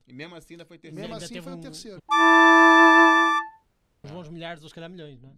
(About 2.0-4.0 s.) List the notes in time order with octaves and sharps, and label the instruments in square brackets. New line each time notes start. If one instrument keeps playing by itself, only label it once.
[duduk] E4 [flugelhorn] A5 [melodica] D6